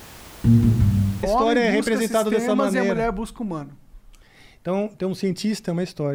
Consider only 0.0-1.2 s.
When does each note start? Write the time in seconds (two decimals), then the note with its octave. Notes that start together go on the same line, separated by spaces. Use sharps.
0.44 A#2
0.63 G#2
0.80 G2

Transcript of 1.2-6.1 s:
na história é representado dessa maneira. E a mulher busca humano. Então, tem um cientista, é uma história.